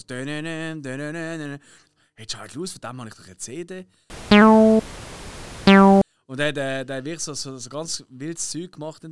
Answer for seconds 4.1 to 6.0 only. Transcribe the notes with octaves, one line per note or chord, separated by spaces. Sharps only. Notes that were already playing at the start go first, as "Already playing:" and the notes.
G#3
A3
G3